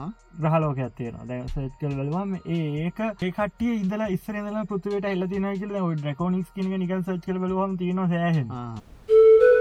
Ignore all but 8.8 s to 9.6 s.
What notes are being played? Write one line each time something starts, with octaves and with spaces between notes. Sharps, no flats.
A4
B4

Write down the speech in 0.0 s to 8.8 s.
ග්‍රහලෝක ඇත්තියෙන දැ සච් කල් බලවාම ඒක ඒ කටිය ඉදල ඉස්සරදල පෘතුවට එල්ල තින කියල ඩැකෝනික්ස් කියන නිකල් සච් කල බලවාම තියෙන සෑහ